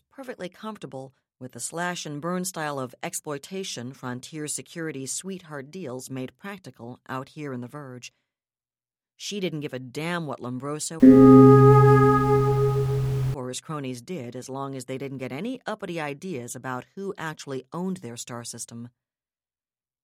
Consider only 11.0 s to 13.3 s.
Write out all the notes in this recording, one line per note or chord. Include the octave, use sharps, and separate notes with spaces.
C3 G#4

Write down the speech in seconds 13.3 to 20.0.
or his cronies did as long as they didn't get any uppity ideas about who actually owned their star system.